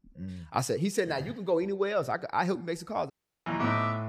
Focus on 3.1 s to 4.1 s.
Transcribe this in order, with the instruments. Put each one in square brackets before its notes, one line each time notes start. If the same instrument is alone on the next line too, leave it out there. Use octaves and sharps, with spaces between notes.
[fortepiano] D#2 A#2 E3
[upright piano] A2 [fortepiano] B3 D#4 [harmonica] E5 D6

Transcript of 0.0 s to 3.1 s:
I said, he said, now you can go anywhere else. I, I help you make some calls.